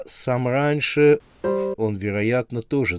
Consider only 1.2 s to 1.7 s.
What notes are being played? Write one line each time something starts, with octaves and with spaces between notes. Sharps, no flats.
G3 C5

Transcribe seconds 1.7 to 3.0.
он, вероятно, тоже